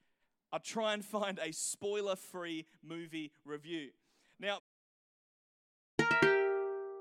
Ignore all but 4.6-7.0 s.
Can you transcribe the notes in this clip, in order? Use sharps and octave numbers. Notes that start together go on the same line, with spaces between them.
A#4
E5
G4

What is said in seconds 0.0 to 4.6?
I try and find a spoiler free movie review. Now,